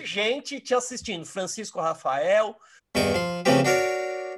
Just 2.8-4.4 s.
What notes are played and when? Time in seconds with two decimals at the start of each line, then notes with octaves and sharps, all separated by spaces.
2.95 E2 G2 D#3 D#4 C#6 D6
3.15 F3 C6
3.45 C#3 E3 F3 A3 C4 G4
3.65 D4 F#4 A#4 C#5 D5